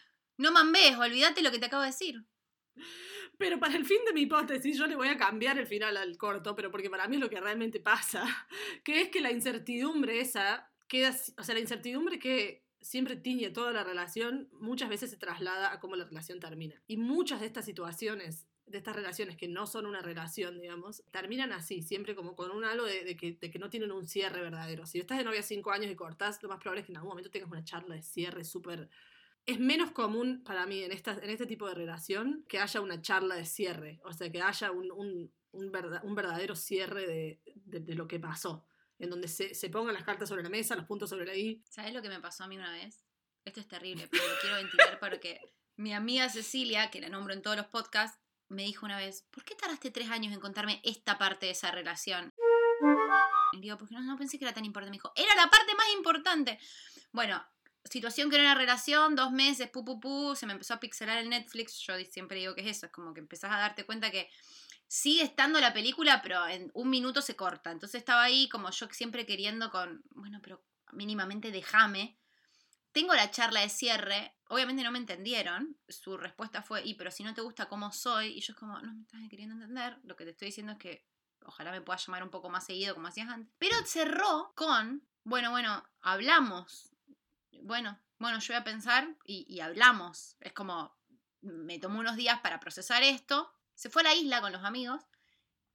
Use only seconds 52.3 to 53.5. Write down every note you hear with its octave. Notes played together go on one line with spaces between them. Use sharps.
A#4
D4 C5
A4 C#6
G5 C#6 D6 G6
D6 D#6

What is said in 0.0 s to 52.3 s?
No mambes, olvídate lo que te acabo de decir. Pero para el fin de mi hipótesis, yo le voy a cambiar el final al corto, pero porque para mí es lo que realmente pasa, que es que la incertidumbre esa queda, o sea, la incertidumbre que siempre tiñe toda la relación, muchas veces se traslada a cómo la relación termina. Y muchas de estas situaciones, de estas relaciones que no son una relación, digamos, terminan así, siempre como con un halo de, que no tienen un cierre verdadero. Si estás de novia cinco años y cortás, lo más probable es que en algún momento tengas una charla de cierre súper es menos común para mí en, esta, en este tipo de relación que haya una charla de cierre, o sea, que haya un, un, un, verda- un verdadero cierre de, de- de lo que pasó, en donde se, se pongan las cartas sobre la mesa, los puntos sobre la I. ¿Sabes lo que me pasó a mí una vez? Esto es terrible, pero lo quiero ventilar porque mi amiga Cecilia, que la nombro en todos los podcasts, me dijo una vez, ¿por qué tardaste tres años en contarme esta parte de esa relación?